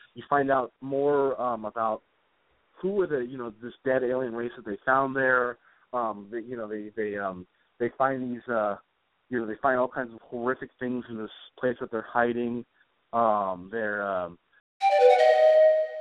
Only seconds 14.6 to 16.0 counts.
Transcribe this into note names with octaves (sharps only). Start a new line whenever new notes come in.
G5
D5
B4
F#5
D#5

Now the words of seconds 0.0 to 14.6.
you find out more um, about who were the you know this dead alien race that they found there. Um, they, you know they they um, they find these uh, you know they find all kinds of horrific things in this place that they're hiding. Um, they're um,